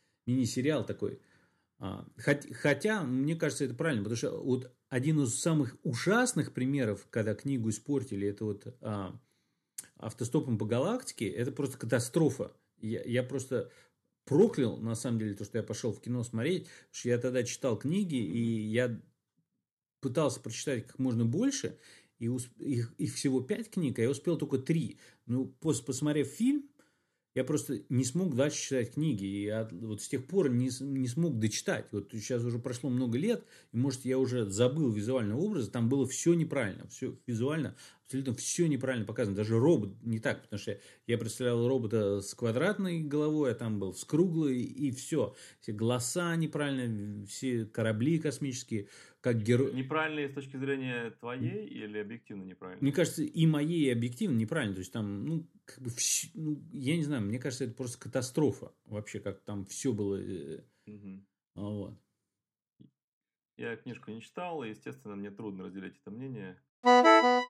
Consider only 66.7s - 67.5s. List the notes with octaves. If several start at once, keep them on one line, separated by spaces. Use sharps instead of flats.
B3 B5
E4 A4 B5
B3